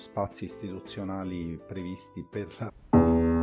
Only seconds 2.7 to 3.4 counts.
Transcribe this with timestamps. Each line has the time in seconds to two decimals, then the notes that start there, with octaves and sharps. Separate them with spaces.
2.93 E2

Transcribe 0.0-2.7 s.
spazi istituzionali previsti per